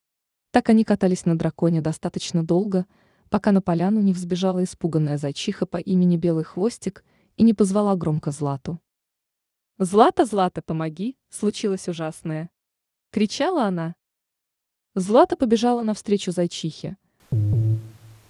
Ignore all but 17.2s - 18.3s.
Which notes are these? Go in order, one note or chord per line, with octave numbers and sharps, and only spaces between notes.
G#2
A2